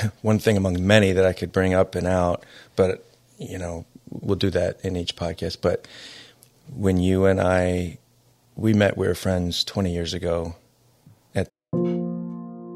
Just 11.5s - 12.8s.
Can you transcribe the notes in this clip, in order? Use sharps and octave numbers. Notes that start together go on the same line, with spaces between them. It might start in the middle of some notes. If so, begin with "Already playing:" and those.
F3 A#3 F4 C5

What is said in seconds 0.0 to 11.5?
one thing among many that I could bring up and out, but you know, we'll do that in each podcast. But when you and I, we met, we were friends 20 years ago at